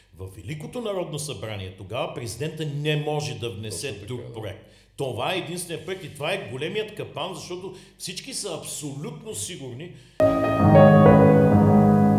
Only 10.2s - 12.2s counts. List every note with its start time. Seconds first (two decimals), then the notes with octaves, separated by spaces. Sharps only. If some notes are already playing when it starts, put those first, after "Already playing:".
Already playing: A1 D#5
10.44 D#5
10.60 G#2 D#3
10.75 C#5
11.05 A1 B4
11.52 G#2 D#3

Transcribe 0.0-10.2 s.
В Великото народно събрание тогава президента не може да внесе друг проект. Това е единственият проект и това е големият капан, защото всички са абсолютно сигурни,